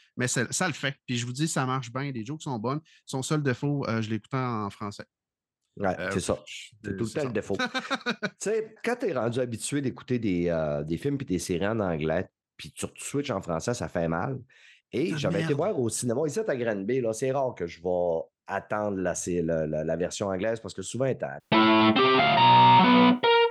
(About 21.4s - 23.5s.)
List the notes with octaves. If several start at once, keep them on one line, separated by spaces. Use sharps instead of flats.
A3 E4
C4 G4
D2 F5
B2 A#5
F#3 B3
A#4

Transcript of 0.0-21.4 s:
Mais ça, ça le fait. Puis je vous dis, ça marche bien. Les jokes sont bonnes. Son seul défaut, euh, je l'écoutais en français. Ouais, Euh, c'est ça. C'est tout le temps le défaut. tu sais, quand tu es rendu habitué d'écouter des, euh, des films et des séries en anglais, puis tu switches en français, ça fait mal. Et Ah, j'avais été voir au cinéma ici à Granby, là, c'est rare que je vais attendre la, c'est la, la- la version anglaise parce que souvent elle est à